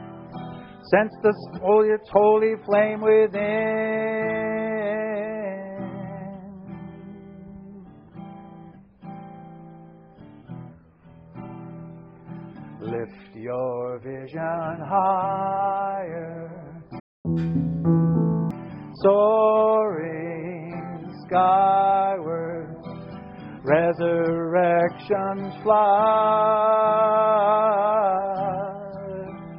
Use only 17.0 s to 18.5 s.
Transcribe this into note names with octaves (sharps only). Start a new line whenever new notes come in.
E2
C#3
E3
A3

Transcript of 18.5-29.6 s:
soaring skyward, resurrection's fly.